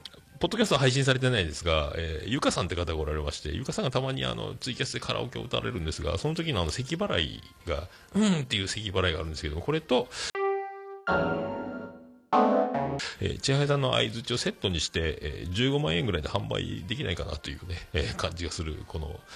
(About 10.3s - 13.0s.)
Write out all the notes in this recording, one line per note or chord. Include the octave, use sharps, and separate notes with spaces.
G4
G#1 E2 G2 F#3 A3 F6
G#3 A3 B3 C4 D4
D#2 C#3